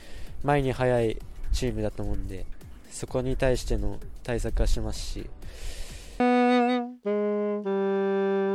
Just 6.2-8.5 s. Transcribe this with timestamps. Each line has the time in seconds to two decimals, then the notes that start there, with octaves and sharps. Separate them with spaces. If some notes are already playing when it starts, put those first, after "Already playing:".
Already playing: B3
7.05 G#3
7.65 G3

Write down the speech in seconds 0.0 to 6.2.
前に速いチームだと思うんでそこに対しての対策はしますし